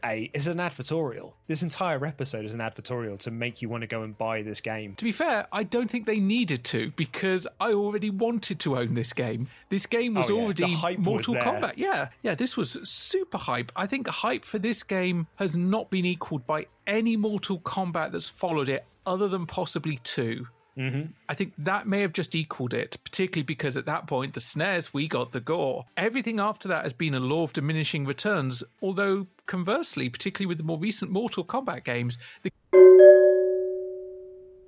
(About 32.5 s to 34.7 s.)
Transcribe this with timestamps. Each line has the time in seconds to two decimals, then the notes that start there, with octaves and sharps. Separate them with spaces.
32.73 F#4 C#5
32.99 D5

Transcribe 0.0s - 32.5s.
a is an advertorial. This entire episode is an advertorial to make you want to go and buy this game. To be fair, I don't think they needed to because I already wanted to own this game. This game was Oh, yeah. already Mortal was. Kombat. Yeah, yeah, this was super hype. I think hype for this game has not been equaled by any Mortal Kombat that's followed it, other than possibly 2 Mm-hmm. I think that may have just equaled it, particularly because at that point, the SNES, we got the gore. Everything after that has been a law of diminishing returns, although conversely, particularly with the more recent Mortal Kombat games, the